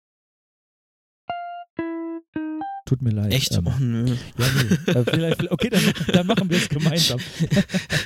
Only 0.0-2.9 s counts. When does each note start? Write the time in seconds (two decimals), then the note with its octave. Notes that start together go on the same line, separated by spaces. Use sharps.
1.30 F5
1.79 E4
2.36 D#4
2.61 G5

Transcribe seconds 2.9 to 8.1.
Tut mir leid. Echt? Ähm, Oh, nö. Ja, nee. Äh, vielleicht, okay, dann, dann machen wir es gemeinsam.